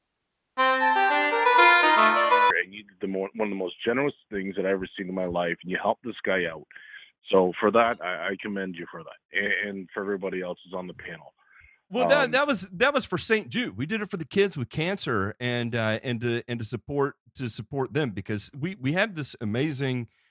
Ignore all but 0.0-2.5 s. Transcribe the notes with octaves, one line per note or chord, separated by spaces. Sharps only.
C4
A5
G4
D4
A#4
B4
F4
D#4
A3
D5
B4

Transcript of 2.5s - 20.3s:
and you did the more, one of the most generous things that I've ever seen in my life, and you helped this guy out. So for that, I, I commend you for that, and, and for everybody else who's on the panel. Well, that, Um, that was that was for St. Jude. We did it for the kids with cancer and uh, and to and to support to support them because we we have this amazing